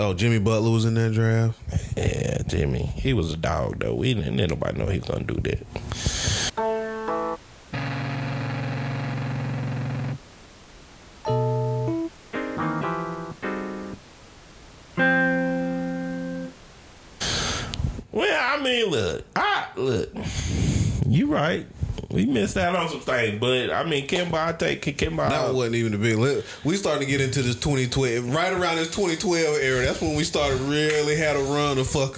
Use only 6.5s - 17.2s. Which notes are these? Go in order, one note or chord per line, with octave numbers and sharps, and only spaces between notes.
A3
E3
A#2 C#3
B2 A4 D#5 A5
E4
C4 D4 D#4 G#4 A#4 C5
D#3 E3 A#3 C4 D#4
E3 F3 G4 B4 E5
G3 C4 D#4 F#4 G#4 A4
F3 C4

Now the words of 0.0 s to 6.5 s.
Oh, Jimmy Butler was in that draft. Yeah, Jimmy. He was a dog though. We didn't let nobody know he was gonna do that.